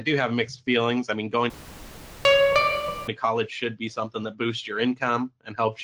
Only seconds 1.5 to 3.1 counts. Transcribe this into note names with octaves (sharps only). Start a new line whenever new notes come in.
C#5
D5